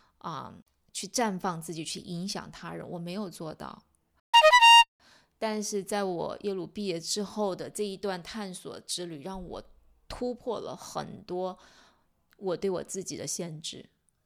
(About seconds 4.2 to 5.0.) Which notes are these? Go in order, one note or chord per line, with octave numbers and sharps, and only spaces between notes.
A#5
D#5
B5
A#5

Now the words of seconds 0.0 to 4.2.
啊，去绽放自己，去影响他人，我没有做到。